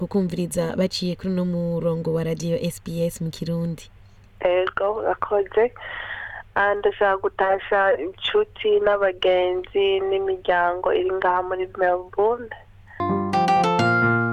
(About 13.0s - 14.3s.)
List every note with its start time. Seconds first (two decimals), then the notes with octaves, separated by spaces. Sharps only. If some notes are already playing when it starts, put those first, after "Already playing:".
Already playing: G2 F4
13.09 G3
13.33 F3 G4
13.48 G4
13.56 F3
13.64 A4
13.78 A#2 F5
14.02 A#2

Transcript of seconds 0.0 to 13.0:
kukumviriza baciye kuri uno murongo wa radio sbs mu kirundi. Ego urakoze ndashaka gutasha inshuti n'abagenzi n'imiryango iri ngaha muri melbourne.